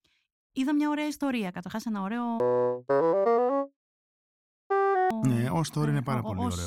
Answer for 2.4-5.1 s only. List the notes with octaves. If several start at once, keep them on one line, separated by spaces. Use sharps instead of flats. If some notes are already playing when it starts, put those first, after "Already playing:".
Already playing: B2
C#3
E3
G3
A#3
B3
C#4
G4
F#4